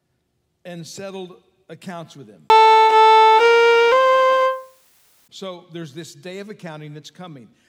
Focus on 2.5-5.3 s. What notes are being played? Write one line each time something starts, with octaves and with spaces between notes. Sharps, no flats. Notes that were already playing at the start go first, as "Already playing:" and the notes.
Already playing: A4
A4
A#4
C5